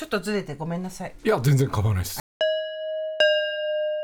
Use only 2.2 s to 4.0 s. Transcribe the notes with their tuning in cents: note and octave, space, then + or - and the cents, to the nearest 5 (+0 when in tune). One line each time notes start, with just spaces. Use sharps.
D#5 +15
D#5 -35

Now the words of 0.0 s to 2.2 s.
ちょっとずれてごめんなさい。いや、全然構わないです。